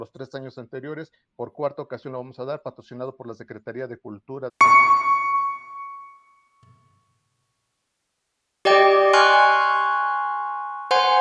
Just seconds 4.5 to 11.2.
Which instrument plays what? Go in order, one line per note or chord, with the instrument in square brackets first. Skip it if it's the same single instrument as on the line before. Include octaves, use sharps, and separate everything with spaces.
[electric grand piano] C#6 C#7
[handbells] G4 D5 D#5 G5 D6
G#5 C6 C#6 F6 F#6
C5 F#5 G#5 C6